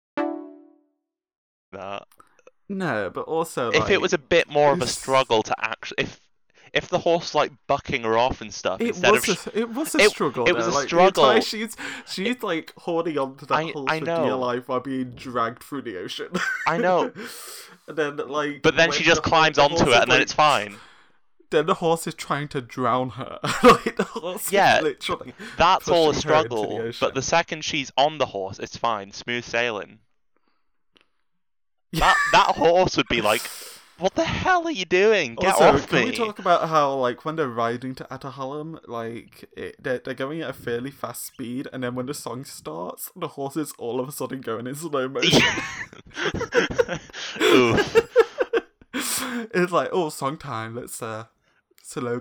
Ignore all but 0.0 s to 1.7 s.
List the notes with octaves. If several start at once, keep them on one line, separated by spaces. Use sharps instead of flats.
D4 E4 F#4